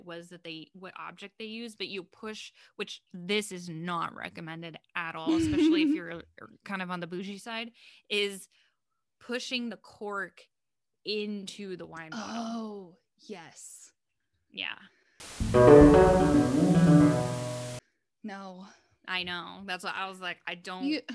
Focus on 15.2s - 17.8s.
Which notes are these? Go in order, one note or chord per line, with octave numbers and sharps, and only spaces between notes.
A2
B2
D3
E3
F#3
E3
D3
B2
F#3
E3
D3
B2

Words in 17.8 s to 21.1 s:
No. I know. That's what I was like. I don't You,